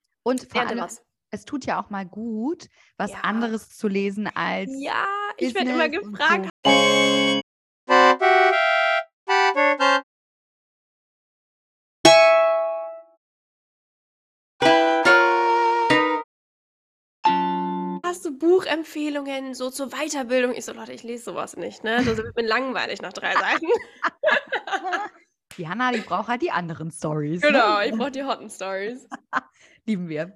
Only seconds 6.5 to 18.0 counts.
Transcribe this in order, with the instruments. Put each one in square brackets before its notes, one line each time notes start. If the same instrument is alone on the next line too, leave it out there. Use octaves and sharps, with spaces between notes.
[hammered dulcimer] C#3 G#3 G#5 [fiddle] C5 C#6 [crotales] C#7 F#7
[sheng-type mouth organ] C4 F#4 C5 D5 A5 B5
F#4 G4 E5 F#5
E5 F5 G5
G4 F#5 A5 B5
D4 C#5
C#4 C5 A5 F6 G6
[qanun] E5 G#5 C#6
[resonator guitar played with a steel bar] E4 B4 [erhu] G5
[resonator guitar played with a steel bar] F4 C#5 F#5 [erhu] A#4
[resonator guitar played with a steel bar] D#4 B4
[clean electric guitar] F#3 C#4 F4 A5